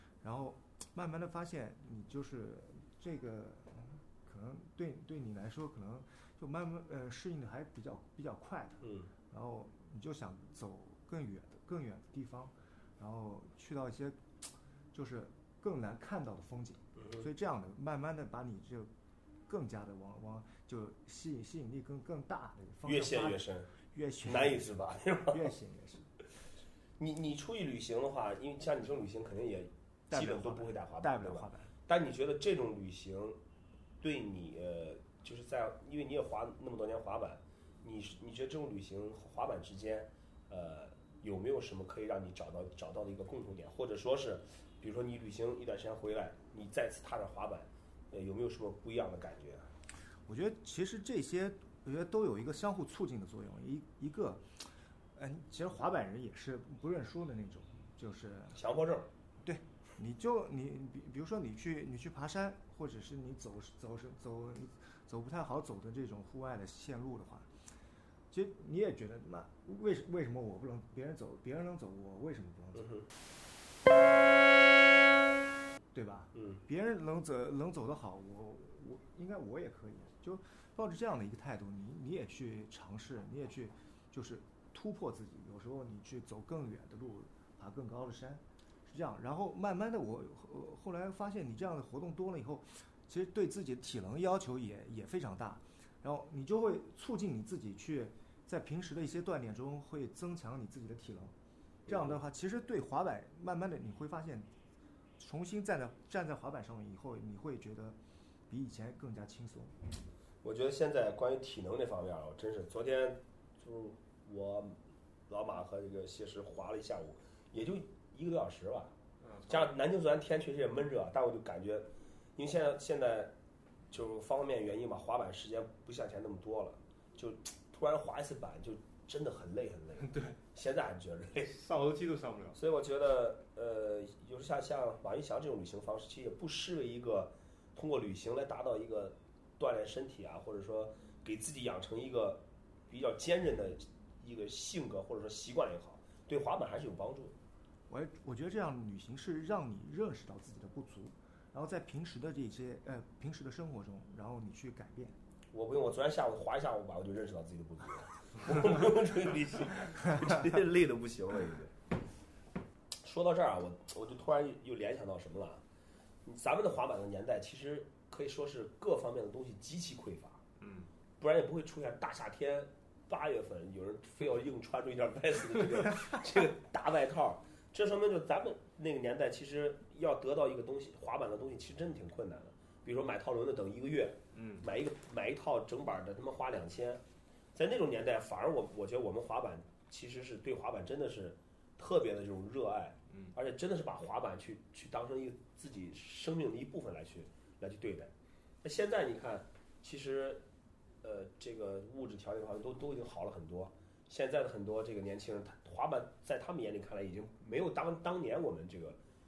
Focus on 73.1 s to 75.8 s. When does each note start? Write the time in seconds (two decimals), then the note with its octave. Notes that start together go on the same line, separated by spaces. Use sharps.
73.87 C#4 C5 E5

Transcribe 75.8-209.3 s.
对吧？嗯别人能走能走得好，我我应该我也可以，就抱着这样的一个态度，你你也去尝试，你也去就是突破自己。有时候你去走更远的路，爬更高的山，是这样。然后慢慢的我，我后来发现你这样的活动多了以后，其实对自己的体能要求也也非常大，然后你就会促进你自己去在平时的一些锻炼中会增强你自己的体能。这样的话，其实对滑板慢慢的你会发现，重新站在站在滑板上面以后，你会觉得比以前更加轻松。我觉得现在关于体能这方面啊，我真是昨天就是我老马和这个谢师滑了一下午，也就一个多小时吧。嗯，加上南京昨天天确实也闷热，但我就感觉，因为现在现在就方方面面原因吧，滑板时间不像以前那么多了，就突然滑一次板就真的很累很累。对，现在还觉得累，上楼梯都上不了。所以我觉得呃，有时像像马云翔这种旅行方式，其实也不失为一个通过旅行来达到一个锻炼身体啊，或者说给自己养成一个比较坚韧的一个性格或者说习惯也好，对滑板还是有帮助的。我我觉得这样旅行是让你认识到自己的不足，然后在平时的这些呃平时的生活中，然后你去改变。我不用，我昨天下午滑一下午吧，我就认识到自己的不足了。我不用出去旅行，直接累的不行了已经。说到这儿啊，我我就突然又联想到什么了？咱们的滑板的年代，其实可以说是各方面的东西极其匮乏，嗯，不然也不会出现大夏天 八月份有人非要硬穿出一件 vest 的这个 这个大外套。这说明就咱们那个年代，其实要得到一个东西，滑板的东西，其实真的挺困难的。比如说买套轮子等一个月，嗯，买一个买一套整板的，他妈花两千，在那种年代，反而我我觉得我们滑板其实是对滑板真的是特别的这种热爱，嗯，而且真的是把滑板去去当成一个自己生命的一部分来去来去对待。那现在你看，其实呃这个物质条件好像都都已经好了很多。现在的很多这个年轻人，他滑板在他们眼里看来已经没有当当年我们这个，